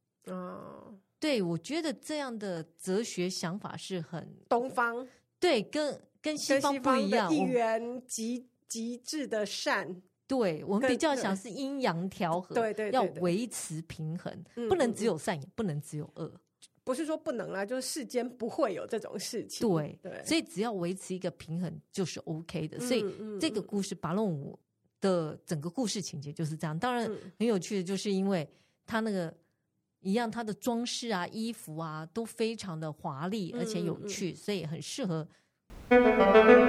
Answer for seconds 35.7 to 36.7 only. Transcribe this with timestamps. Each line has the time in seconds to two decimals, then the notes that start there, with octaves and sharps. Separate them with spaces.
35.91 B3
36.05 A3
36.19 G3
36.34 A3
36.48 B3